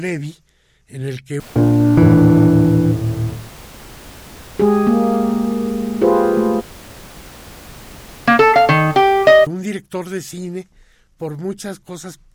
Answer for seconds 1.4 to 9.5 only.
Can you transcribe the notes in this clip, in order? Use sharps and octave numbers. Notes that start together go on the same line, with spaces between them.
A#2 D4
D#1 A2 E3
G#3 G4 G#4
A#3
F4 G4 G#4 B4 C5
A3
A#3
A4
F5
D#3
G4
D#5